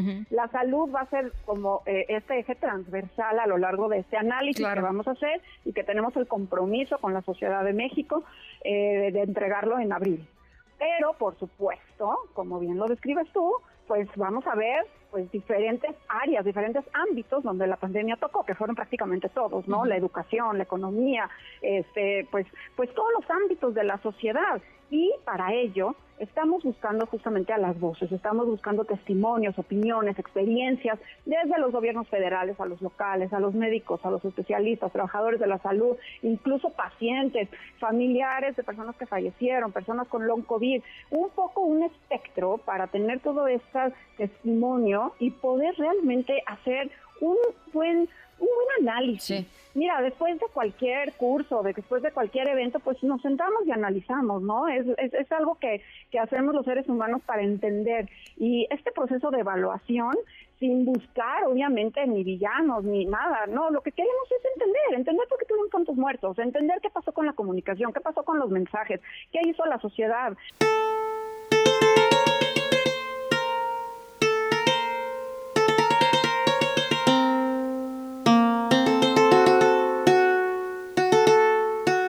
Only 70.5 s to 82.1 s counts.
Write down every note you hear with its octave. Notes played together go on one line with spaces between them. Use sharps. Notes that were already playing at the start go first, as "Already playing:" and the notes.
A4
A4
C5
A4
A#4
C#5
C#5
C5
C#5
C5
C5
A#4
A4
A#4
C5
A4
A4
A#4
C#5
C5
C5
A#4
C#5
C#5
C5
A#4
C4
A#3
C4
A4
C5
A4
F#4
F#4
A4
F#4
F#4
A4
A4
F#4